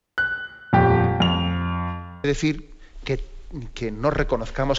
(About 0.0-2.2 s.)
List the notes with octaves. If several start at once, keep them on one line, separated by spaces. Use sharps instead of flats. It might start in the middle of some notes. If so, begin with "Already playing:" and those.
F#6
D#1 F2 G4
F2 F7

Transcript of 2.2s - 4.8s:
decir que, no reconozcamos,